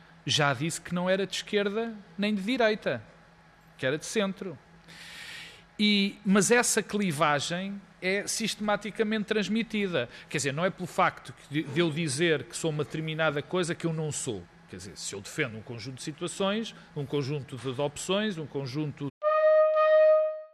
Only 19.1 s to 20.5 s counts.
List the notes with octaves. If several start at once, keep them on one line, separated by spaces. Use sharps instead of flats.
D#5
D#5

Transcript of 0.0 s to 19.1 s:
já disse que não era de esquerda nem de direita, que era de centro. E, mas essa clivagem é sistematicamente transmitida. Quer dizer, não é pelo facto de eu dizer que sou uma determinada coisa que eu não sou. Quer dizer, se eu defendo um conjunto de situações, um conjunto de opções, um conjunto